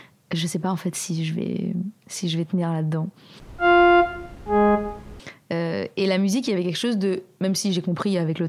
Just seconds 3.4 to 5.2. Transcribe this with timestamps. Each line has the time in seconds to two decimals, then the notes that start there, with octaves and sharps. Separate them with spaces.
3.60 F4 F5
4.48 G#3 G#4